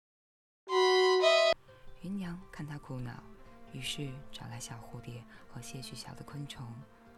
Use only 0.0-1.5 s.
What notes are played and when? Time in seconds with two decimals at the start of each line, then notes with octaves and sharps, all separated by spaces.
0.70 F#4 B5 C6
1.21 D#5 E5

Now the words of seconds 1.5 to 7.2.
芸娘看他苦恼。于是找来小蝴蝶和些许小的昆虫，